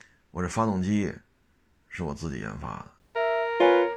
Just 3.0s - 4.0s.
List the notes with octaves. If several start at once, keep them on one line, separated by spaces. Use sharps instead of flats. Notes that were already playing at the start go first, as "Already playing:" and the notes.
A#4 E5
F4 B4 C#5 G#5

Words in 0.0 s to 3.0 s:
我这发动机是我自己研发的。